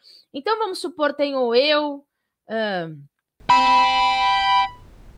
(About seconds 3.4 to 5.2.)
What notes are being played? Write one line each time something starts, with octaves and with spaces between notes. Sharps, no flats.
G5 B5 C6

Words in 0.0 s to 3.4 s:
Então, vamos supor, tenho eu, uh,